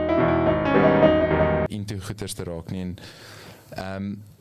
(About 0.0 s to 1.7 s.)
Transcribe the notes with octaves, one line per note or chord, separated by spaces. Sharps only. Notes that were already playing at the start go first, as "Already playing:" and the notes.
Already playing: E1 D#4
E4
E2 B2
E4
G#1 D#4
C#4
G#2 D#3 G3 B3
D#4
E1 D#4
D#4
E2 D#3 G3
D#4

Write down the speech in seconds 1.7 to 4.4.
into goeters te raak nie en ehm um,